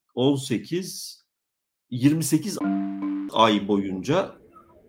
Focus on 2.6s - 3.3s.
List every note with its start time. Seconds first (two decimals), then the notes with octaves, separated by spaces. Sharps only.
2.61 G3 D4
3.02 D4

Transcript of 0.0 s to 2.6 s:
18, 28